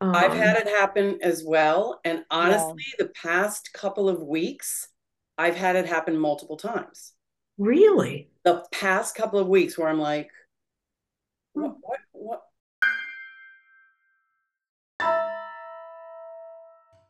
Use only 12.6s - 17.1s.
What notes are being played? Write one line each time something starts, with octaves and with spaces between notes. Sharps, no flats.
G6 C7 D7
E5 A#5 B5 E6 A6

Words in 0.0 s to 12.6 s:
I've Um, had it happen as well. And honestly, the past couple of weeks, I've had it happen multiple times. really. The past couple of weeks where I'm like, what what what